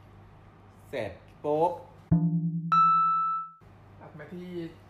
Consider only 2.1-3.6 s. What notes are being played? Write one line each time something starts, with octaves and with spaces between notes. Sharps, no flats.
E3 F3 D4
E6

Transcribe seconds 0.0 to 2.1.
เสร็จปุ๊บ